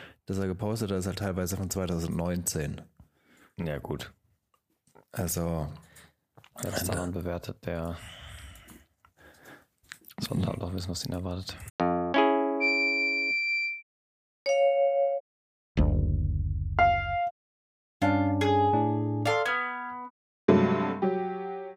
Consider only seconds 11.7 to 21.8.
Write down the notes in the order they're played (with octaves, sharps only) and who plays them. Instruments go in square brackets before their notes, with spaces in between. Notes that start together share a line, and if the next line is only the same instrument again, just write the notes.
[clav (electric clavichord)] F2
C#4 E4 G#4
[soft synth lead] D7
[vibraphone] C#5 F5
[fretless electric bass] F#1 D2
[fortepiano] F5
[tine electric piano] G2 C#4 D4 [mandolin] F4
[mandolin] G#4
[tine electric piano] A2 D4
[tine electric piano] A4 D5 [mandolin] F5 C6
[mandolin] B3 [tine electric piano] F6 G#6
[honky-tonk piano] G2 C3 F#3 G#3 A3
F#3 G4